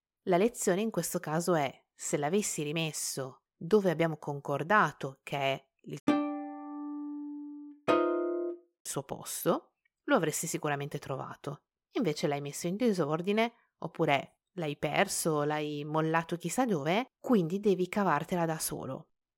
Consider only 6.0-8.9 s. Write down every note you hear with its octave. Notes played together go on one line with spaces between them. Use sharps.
D4 G5
D#4 F4 B4 C5 D#5 E5